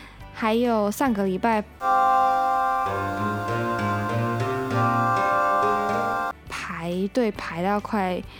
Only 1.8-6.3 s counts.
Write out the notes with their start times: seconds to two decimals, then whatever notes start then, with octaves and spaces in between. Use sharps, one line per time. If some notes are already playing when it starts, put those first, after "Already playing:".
Already playing: G#2 C4 G4 C5 F5
2.86 G2 D4 F4 C5 F5
3.17 G#2
3.48 A#2
3.79 G#2
4.09 A#2
4.40 C3
4.70 A#2 D4 G4 C5 F5
5.16 G3
5.62 G#3
5.89 G#3
5.93 A#3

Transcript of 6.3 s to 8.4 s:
排队排到快